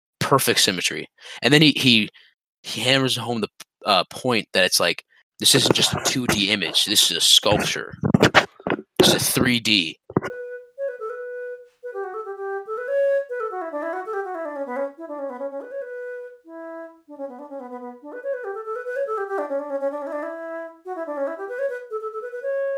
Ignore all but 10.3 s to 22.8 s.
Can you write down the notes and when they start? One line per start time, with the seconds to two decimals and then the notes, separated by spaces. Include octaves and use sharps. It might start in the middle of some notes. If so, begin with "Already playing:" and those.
Already playing: B4
10.78 C#5
10.88 B4
11.00 A4
11.10 B4
11.83 B4
11.94 G4
12.04 F#4
12.14 A4
12.25 G4
12.36 G4
12.67 A4
12.78 B4
12.88 C#5
13.29 B4
13.40 A4
13.51 F#4
13.62 E4
13.72 D4
13.82 E4
13.93 F#4
14.06 A4
14.13 G4
14.25 F#4
14.35 E4
14.45 D4
14.56 C#4
14.66 B3
14.76 C#4
14.98 E4
15.08 D4
15.19 C#4
15.30 B3
15.39 C#4
15.51 C#4
15.61 B4
15.72 C#5
15.82 B4
16.45 E4
17.08 D4
17.18 C#4
17.29 B3
17.39 D4
17.50 C#4
17.60 B3
17.70 B3
17.81 B3
18.02 D4
18.13 B4
18.24 C#5
18.33 B4
18.44 G4
18.55 A4
18.65 A4
18.76 B4
18.86 B4
18.96 C#5
19.07 A4
19.18 G4
19.28 G4
19.38 D4
19.49 C#4
19.59 D4
19.70 C#4
19.80 C#4
19.91 D4
20.02 C#4
20.07 E4
20.12 D4
20.23 E4
20.85 F#4
20.96 E4
21.07 D4
21.17 C#4
21.27 E4
21.38 G4
21.49 B4
21.59 C#5
21.70 B4
21.91 A4
22.01 A4
22.12 A4
22.22 B4
22.32 B4
22.43 C#5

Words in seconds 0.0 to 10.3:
perfect symmetry. And then he he he hammers home the uh, point that it's like This isn't just a 2D image. This is a sculpture. It's a 3D,